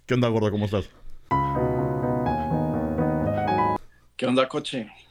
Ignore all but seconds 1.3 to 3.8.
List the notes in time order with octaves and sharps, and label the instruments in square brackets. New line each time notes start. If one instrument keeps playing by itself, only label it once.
[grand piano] C#2 B5
B2 B3 D#4
C#2
B2 B3 D#4
D#2 G#5
D#3 B3 D#4
D#2
D#3 B3 D#4
G#2
D#5
F#5
F#3 D#4 G#5
B5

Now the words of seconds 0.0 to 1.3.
¿Qué onda, Gordo? ¿Cómo estás?